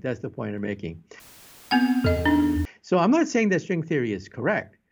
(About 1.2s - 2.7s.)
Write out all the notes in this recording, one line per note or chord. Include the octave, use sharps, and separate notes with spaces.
B3 C4 F#5
E2 A4 D#5
D4 D#4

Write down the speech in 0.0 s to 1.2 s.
That's the point I'm making.